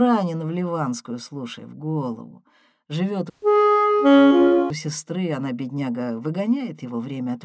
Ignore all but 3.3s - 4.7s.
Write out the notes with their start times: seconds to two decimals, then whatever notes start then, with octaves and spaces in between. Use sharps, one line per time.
3.45 G#4
4.03 C#4
4.33 F4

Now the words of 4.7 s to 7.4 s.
у сестры, она, бедняга, выгоняет его время от